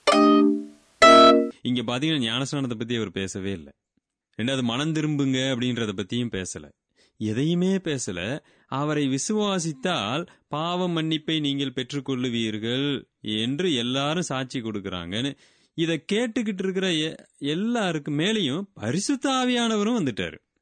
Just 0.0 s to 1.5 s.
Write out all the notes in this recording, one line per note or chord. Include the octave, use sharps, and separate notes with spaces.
D5
A3 D4 G4 D#5
A#3 C#4 F4 A#4 D#5 E5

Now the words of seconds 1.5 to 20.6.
இங்க பாத்தீங்கன்னா ஞானஸ்நானத்தை பத்தி அவர் பேசவே இல்லை. ரெண்டாவது மனம் திரும்புங்க அப்படின்றத பத்தியும் பேசலை. எதையுமே பேசல. அவரை விசுவாசித்தால் பாவ மன்னிப்பை நீங்கள் பெற்றுக்கொள்ளுவீர்கள் என்று எல்லாரும் சாட்சி கொடுக்கறாங்கன்னு. இத கேட்டுக்கிட்டு இருக்கிற எ- எல்லாருக்கு மேலேயும் பரிசுத்தாவியானவரும் வந்துட்டாரு.